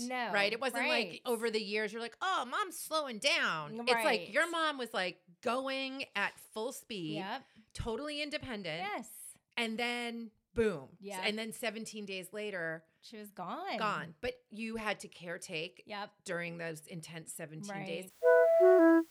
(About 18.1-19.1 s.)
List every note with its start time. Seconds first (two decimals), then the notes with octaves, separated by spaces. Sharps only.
18.23 B4 E5
18.60 F#4
18.79 E4